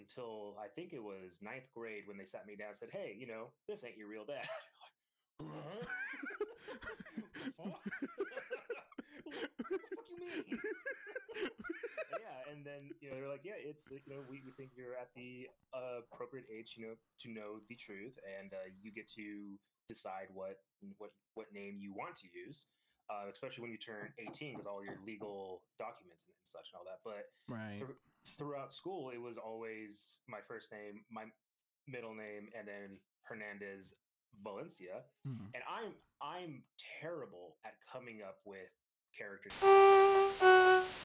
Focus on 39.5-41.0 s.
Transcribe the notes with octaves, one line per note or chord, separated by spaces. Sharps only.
G4
F#4